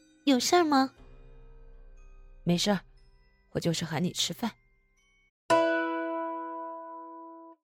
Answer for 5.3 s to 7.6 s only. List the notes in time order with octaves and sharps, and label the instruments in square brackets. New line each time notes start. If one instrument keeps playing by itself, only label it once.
[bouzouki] E4 B4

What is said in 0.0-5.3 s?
有事儿吗？没事儿，我就是喊你吃饭。